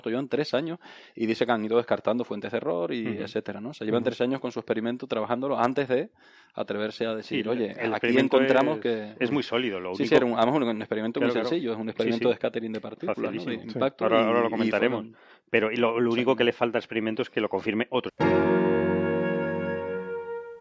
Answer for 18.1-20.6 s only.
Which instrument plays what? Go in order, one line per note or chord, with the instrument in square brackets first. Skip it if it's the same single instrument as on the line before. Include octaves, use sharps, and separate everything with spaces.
[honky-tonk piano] F#2 [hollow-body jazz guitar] E3 A#3 [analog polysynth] A#4 [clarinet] C#5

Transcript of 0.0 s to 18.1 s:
Esto llevan tres años y dice que han ido descartando fuentes de error y etcétera, ¿no? O sea, llevan tres años con su experimento trabajándolo antes de atreverse a decir, Sí, oye, el aquí encontramos es, que... Es muy sólido, lo Sí, único... sí, era un, además un, un experimento Claro, muy claro. sencillo, es un experimento sí. de scattering de partículas, ¿no? Facilísimo. Sí. impacto. Ahora- y- ahora lo y comentaremos. fueron- Pero y lo, lo único que le falta al experimento es que lo confirme otro